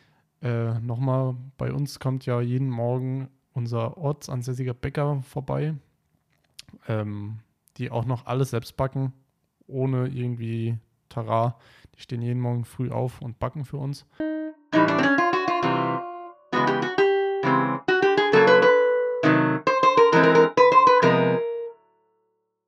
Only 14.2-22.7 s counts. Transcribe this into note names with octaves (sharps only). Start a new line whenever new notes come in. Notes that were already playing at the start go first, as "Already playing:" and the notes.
Already playing: D#4
A2 E3 G3 D#4
D4
C4
C#4
F4
F#4
F4
C3 E3 G3 C4 F4
C#3 E3 G#3 B3 F#4
G4
F#4
G4
C#3 E3 G#3 C4
F#4
G4
G#4
C#3 F#3 A#3 A4
B4
B4
C3 D#3 F#3 A3
C5
C5
A#4
E3 G#3 C4 A#4
A#4
A#4
B4
C5
B4
C3 F3 G#3 B3 A#4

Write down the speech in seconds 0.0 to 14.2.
äh, nochmal, bei uns kommt ja jeden Morgen unser ortsansässiger Bäcker vorbei, ähm, die auch noch alles selbst backen, ohne irgendwie Tara. Die stehen jeden Morgen früh auf und backen für uns.